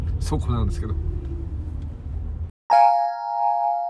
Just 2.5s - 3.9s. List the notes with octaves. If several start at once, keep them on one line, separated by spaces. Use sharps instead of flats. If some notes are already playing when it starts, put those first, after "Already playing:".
F5 G#5 A#5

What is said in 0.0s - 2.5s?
そこなんですけど。